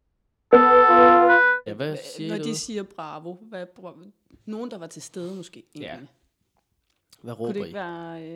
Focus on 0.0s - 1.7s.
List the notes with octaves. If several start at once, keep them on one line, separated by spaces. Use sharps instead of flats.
B3 A4
F4
B4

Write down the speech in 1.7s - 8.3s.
Ja, hvad siger Når I de siger bravo, hvad bravo? Nogen, der var til stede måske. Egentlig. Hvad Kunne råber det I? ikke være...